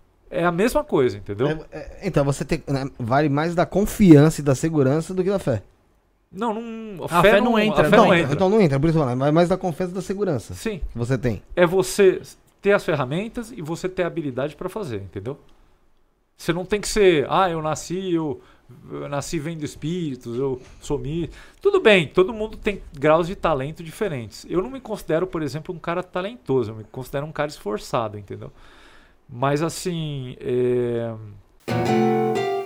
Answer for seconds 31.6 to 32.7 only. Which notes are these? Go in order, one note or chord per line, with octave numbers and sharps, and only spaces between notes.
E2 A#2 F#3 F#4
C3 F3 A3 F#5
G4 F5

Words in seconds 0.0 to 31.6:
É a mesma coisa, entendeu? É- é- então, você tem, né, vale mais da confiança e da segurança do que da fé. Não, não. A fé não entra, A fé não. não então, entra. então não entra, por isso vai mais mais da confiança e da segurança Sim. que você tem. é você ter as ferramentas e você ter a habilidade para fazer, entendeu? Você não tem que ser, ah, eu nasci, eu, eu nasci vendo espíritos, eu sou mi. Tudo bem, todo mundo tem graus de talento diferentes. Eu não me considero, por exemplo, um cara talentoso, eu me considero um cara esforçado, entendeu? Mas assim, é,